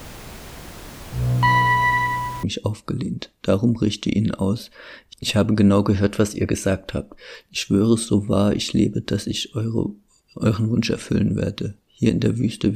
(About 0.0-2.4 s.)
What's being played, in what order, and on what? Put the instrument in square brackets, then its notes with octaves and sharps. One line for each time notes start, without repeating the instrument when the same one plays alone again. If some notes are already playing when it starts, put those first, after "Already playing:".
[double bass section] B1
[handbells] B5 [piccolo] B6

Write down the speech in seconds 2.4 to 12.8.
mich aufgelehnt. Darum richte ihnen aus. Ich habe genau gehört, was ihr gesagt habt. Ich schwöre so wahr, ich lebe, dass ich eure, euren Wunsch erfüllen werde. Hier in der Wüste